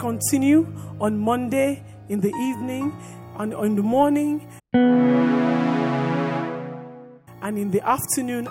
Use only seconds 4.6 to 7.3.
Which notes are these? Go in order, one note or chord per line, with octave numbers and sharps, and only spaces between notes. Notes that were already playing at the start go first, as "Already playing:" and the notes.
C#3 E3 B3